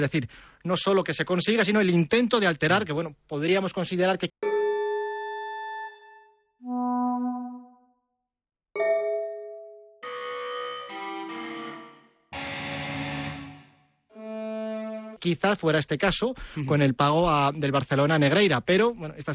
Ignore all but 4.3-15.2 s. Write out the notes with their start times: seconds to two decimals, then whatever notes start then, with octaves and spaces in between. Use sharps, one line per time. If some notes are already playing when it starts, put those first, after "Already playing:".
4.43 G#4 A5
6.61 B3
8.76 G#4 E5
10.03 B4 C#5 D#5
10.90 G3 E4
11.29 D2 A#3
12.33 D2 C#4
14.15 A3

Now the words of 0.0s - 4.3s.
Es decir, no solo que se consiga, sino el intento de alterar, que bueno, podríamos considerar que